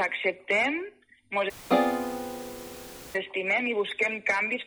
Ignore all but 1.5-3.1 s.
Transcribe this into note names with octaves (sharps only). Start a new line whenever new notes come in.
B3 C4 F4 G#4 D5